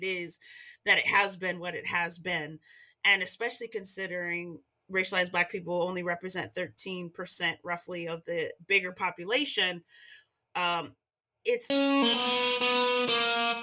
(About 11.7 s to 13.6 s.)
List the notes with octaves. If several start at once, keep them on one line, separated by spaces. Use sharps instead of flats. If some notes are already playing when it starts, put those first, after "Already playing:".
Already playing: C#4
A#3
B3
B3
A#3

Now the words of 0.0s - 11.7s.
is that it has been what it has been. And especially considering racialized black people only represent 13% roughly of the bigger population um, it's